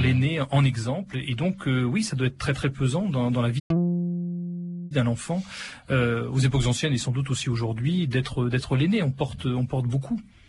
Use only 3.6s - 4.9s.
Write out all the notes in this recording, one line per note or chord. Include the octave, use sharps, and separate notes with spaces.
E3
F3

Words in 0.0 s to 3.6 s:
l'aîné en exemple. Et donc, euh, oui, ça doit être très très pesant dans, dans la vie